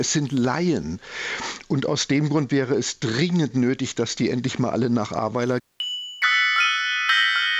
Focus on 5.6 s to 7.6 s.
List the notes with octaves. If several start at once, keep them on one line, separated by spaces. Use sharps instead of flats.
F#7
D#6 E6 F#6 A6 B6 C#7
E6 F6 D#7
E6 G6 A#6 B6 F#7 G7
F6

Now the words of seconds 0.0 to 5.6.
Es sind Laien. Und aus dem Grund wäre es dringend nötig, dass die endlich mal alle nach Aweiler